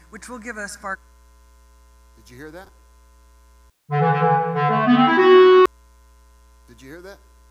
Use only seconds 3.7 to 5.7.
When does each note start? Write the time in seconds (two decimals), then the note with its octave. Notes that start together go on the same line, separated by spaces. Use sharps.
3.91 D3
4.00 E3
4.11 D3
4.21 E3
4.53 D3
4.69 A3
4.86 B3
4.96 C4
5.06 E4
5.17 F#4